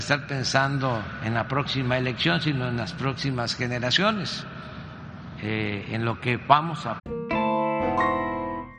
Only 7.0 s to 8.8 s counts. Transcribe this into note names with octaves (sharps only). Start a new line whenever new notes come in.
E3 G3 A#3
D3 A3 E4 C5 A5
F1 G#2 B3 F#5
C6 C#6 A#6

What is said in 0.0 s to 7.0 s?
estar pensando en la próxima elección, sino en las próximas generaciones, eh, en lo que vamos a